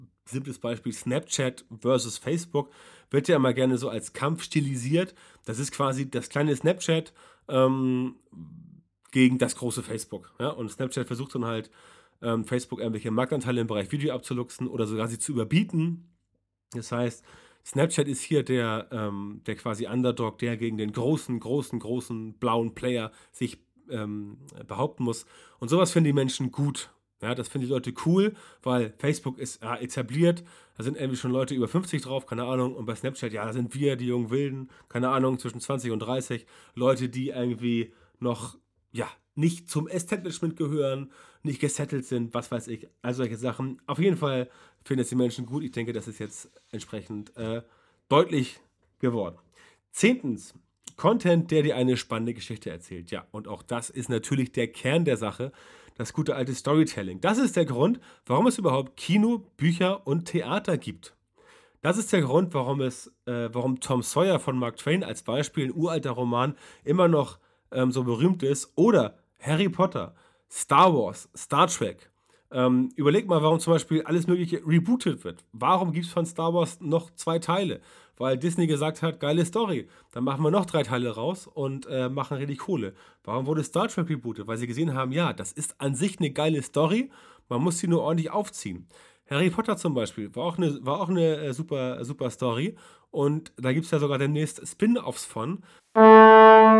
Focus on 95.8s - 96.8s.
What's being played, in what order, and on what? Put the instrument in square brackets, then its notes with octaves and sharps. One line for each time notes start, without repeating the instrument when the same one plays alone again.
[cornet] A3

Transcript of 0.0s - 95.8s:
simples Beispiel Snapchat versus Facebook wird ja immer gerne so als Kampf stilisiert. Das ist quasi das kleine Snapchat ähm, gegen das große Facebook. Ja? Und Snapchat versucht dann halt, ähm, Facebook irgendwelche Marktanteile im Bereich Video abzuluxen oder sogar sie zu überbieten. Das heißt, Snapchat ist hier der, ähm, der quasi Underdog, der gegen den großen, großen, großen blauen Player sich ähm, behaupten muss. Und sowas finden die Menschen gut. Ja, das finden die Leute cool, weil Facebook ist ja, etabliert. Da sind irgendwie schon Leute über 50 drauf, keine Ahnung. Und bei Snapchat, ja, da sind wir, die jungen Wilden, keine Ahnung, zwischen 20 und 30. Leute, die irgendwie noch, ja, nicht zum Establishment gehören, nicht gesettelt sind, was weiß ich, all solche Sachen. Auf jeden Fall finden es die Menschen gut. Ich denke, das ist jetzt entsprechend äh, deutlich geworden. Zehntens, Content, der dir eine spannende Geschichte erzählt. Ja, und auch das ist natürlich der Kern der Sache, das gute alte Storytelling. Das ist der Grund, warum es überhaupt Kino, Bücher und Theater gibt. Das ist der Grund, warum es, äh, warum Tom Sawyer von Mark Twain als Beispiel, ein uralter Roman, immer noch ähm, so berühmt ist. Oder Harry Potter, Star Wars, Star Trek. Ähm, überleg mal, warum zum Beispiel alles Mögliche rebootet wird. Warum gibt es von Star Wars noch zwei Teile? Weil Disney gesagt hat, geile Story. Dann machen wir noch drei Teile raus und äh, machen richtig Kohle. Warum wurde Star Trek rebootet? Weil sie gesehen haben, ja, das ist an sich eine geile Story. Man muss sie nur ordentlich aufziehen. Harry Potter zum Beispiel war auch eine, war auch eine äh, super, super Story. Und da gibt es ja sogar demnächst Spin-offs von,